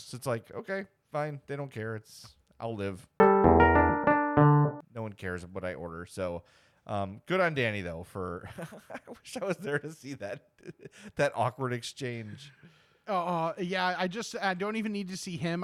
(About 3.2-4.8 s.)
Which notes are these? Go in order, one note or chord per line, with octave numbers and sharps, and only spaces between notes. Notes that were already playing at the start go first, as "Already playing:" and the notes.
Already playing: G3 A4
E2
A#4
D4
D4
D3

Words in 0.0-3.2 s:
so it's like okay, fine. They don't care. It's I'll live.